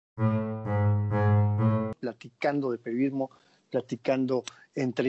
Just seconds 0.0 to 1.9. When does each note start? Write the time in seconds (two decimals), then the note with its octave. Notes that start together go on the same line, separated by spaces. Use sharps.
0.19 A2
0.65 G#2
1.11 G#2
1.58 A2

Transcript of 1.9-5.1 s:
platicando de periodismo, platicando entre